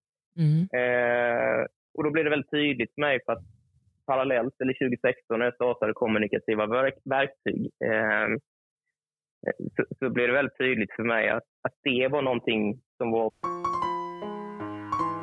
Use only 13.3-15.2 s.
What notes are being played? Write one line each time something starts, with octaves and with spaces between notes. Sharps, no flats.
F3 C#6
C#6
C6
F3 B5
G#3
G#2
C#6
E3 C6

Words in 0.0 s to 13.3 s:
Mm. Eh, och då blev det väldigt tydligt för mig för att parallellt, eller 2016 när jag startade kommunikativa verk, verktyg, eh, så, så blev det väldigt tydligt för mig att, att det var någonting som var